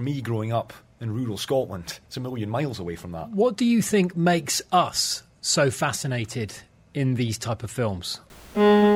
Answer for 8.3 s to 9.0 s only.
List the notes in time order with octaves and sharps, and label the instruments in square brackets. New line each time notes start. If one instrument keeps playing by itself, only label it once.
[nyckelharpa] G#3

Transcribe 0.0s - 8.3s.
me growing up in rural Scotland, it's a million miles away from that. What do you think makes us so fascinated in these type of films